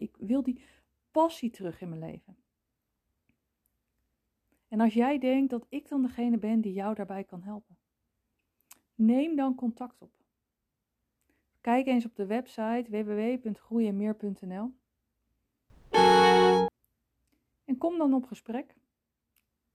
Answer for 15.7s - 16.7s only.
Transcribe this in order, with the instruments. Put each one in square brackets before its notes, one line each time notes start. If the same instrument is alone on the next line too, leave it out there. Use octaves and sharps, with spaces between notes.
[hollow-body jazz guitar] F#2 A4 [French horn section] F#4 [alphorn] A#4 [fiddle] G#5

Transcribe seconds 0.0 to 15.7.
Ik wil die passie terug in mijn leven. En als jij denkt dat ik dan degene ben die jou daarbij kan helpen, neem dan contact op. Kijk eens op de website www.groeienmeer.nl